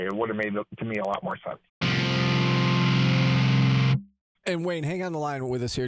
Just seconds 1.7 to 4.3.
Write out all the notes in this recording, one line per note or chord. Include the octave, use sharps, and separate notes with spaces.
C2 F3